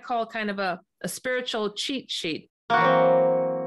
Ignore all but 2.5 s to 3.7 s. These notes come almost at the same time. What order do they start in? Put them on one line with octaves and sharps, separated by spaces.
A#3 F#4 E3 F#3 C4